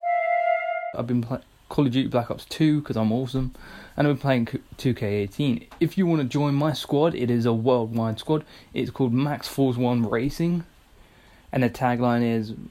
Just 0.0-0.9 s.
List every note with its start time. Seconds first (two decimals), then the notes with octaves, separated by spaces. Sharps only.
0.01 E5 F5